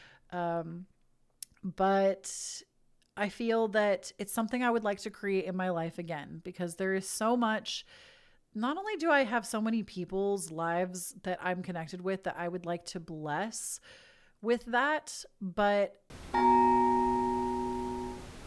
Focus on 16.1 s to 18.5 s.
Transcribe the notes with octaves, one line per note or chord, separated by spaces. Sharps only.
B3 F#4 G#5 A#5 A#6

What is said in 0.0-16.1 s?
Um, but I feel that it's something I would like to create in my life again because there is so much not only do I have so many people's lives that I'm connected with that I would like to bless with that, but